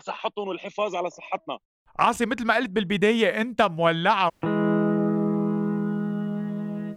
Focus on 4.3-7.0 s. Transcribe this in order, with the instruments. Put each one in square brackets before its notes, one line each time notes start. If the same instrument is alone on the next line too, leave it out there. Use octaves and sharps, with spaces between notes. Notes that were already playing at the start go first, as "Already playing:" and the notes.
[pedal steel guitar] E3 G#3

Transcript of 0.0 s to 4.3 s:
صحتهم والحفاظ على صحتنا. عاصي مثل ما قلت بالبداية أنت مولعة